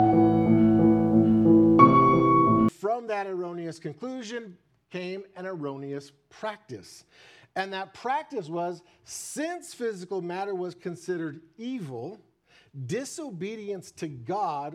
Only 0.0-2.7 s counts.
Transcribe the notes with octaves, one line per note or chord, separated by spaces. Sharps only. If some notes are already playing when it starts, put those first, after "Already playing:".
Already playing: A2 F#5
E3
A2
E3
A2
E3
C3 C#6
E3
A2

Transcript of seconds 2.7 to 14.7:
from that erroneous conclusion came an erroneous practice. And that practice was since physical matter was considered evil, disobedience to God